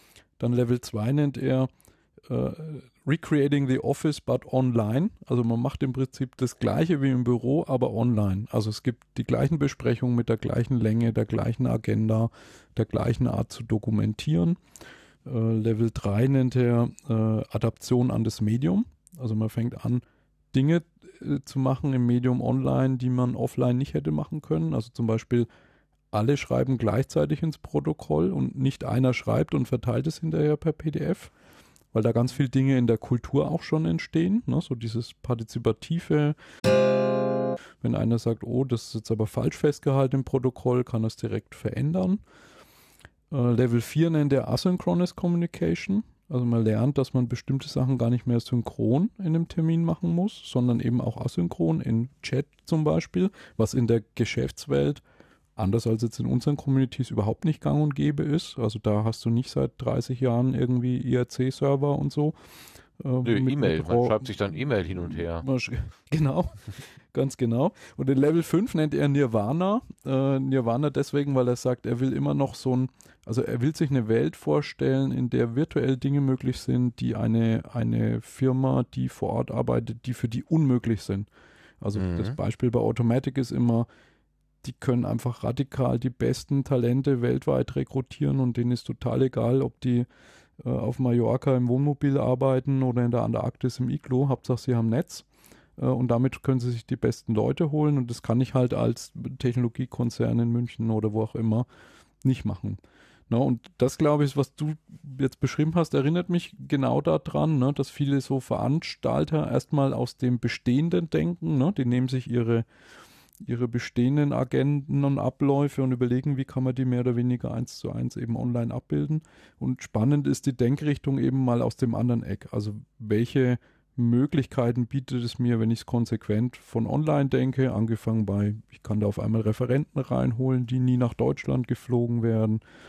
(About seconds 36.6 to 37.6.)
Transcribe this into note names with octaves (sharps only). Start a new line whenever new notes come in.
C3 G#3 F4